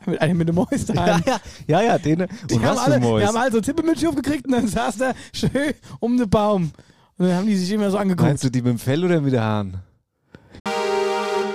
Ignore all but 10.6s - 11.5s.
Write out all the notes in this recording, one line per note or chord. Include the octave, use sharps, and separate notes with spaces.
G#3 G4 A#4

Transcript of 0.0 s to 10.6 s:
Mit einem mit dem Mäus Ja, daheim. ja, ja, ja, den. Und Die haben, was alle, Mäus? haben alle so Tippelmütze aufgekriegt und dann saß da schön um den Baum. Und dann haben die sich immer so angeguckt. Meinst du die mit dem Fell oder mit der Hahn?